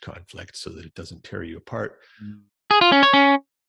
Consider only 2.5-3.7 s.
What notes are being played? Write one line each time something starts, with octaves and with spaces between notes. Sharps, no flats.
G#4
F4
C#4
C#5
C#4